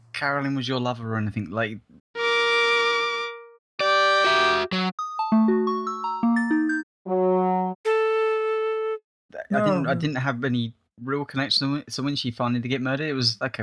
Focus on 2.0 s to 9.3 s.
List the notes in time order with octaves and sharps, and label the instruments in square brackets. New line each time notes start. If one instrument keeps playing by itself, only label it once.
[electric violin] A#4 D6
[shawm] G4 [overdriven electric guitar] D5
[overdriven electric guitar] F#4 E5
F#3
[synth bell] D#6
A5
A3
F#4
C#6
E6
A#5
A#3
A6
D#4
G6
[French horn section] F#3
[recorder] A4